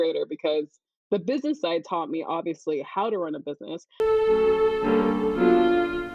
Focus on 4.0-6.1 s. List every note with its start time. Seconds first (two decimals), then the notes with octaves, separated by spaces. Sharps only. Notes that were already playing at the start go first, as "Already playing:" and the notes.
Already playing: A4
4.28 F#3 A3 C#4
4.82 D3 G3 A#3 C#4
5.36 F#3 B3 D4 F4